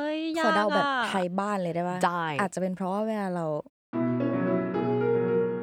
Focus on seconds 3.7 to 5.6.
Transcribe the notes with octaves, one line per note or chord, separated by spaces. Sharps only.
B2 E4
C#4
F#3
E4
B2 G#4
A#4
F#3
A#4